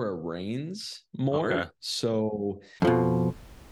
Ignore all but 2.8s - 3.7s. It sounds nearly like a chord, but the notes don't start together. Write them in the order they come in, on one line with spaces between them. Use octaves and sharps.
F2 F3 B2